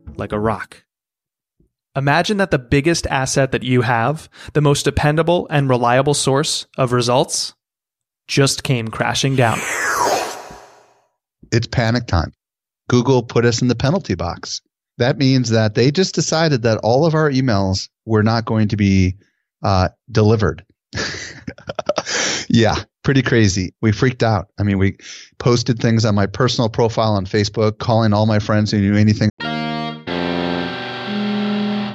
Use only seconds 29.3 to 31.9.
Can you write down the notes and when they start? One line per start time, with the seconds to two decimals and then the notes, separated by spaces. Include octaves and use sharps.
29.41 D#2 A#4 F5
30.07 F2 B2 G3
31.07 G#3